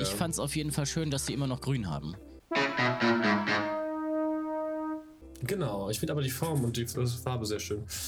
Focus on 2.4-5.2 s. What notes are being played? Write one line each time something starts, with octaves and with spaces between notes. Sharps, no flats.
E4
C#3
E4
B2
E4
A#2 E4
E4
G#2
E4
G#2
D#4